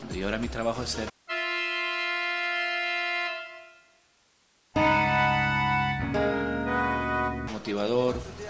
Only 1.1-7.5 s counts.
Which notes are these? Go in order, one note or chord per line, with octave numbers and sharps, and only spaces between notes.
F4 E5 C6
C#2 G2 D#4 F#5 A5 B5
D2 A#2 C#4
G#3 A#3 A#4
F#4 B4 D#5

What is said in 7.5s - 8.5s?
motivador,